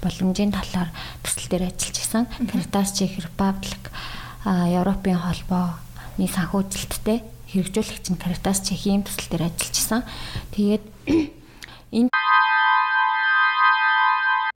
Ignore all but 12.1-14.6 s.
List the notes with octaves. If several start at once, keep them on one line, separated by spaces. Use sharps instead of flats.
A5 B5 C6 D#6 G6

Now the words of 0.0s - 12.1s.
боломжийн талаар төсөл дээр ажиллаж исэн. Caritas Czech Republic а Европын холбооны санхүүжилттэй хэрэгжүүлэгч нь Caritas Czech-ийн төсөл дээр ажиллаж исэн. Тэгээд энэ